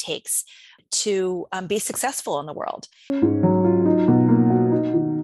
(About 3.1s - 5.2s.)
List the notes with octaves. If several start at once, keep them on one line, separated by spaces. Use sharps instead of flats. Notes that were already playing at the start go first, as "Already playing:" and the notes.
Already playing: C#4
G#2
F#3
F4
D#4
B2
A#3
F#4
D#4
D#3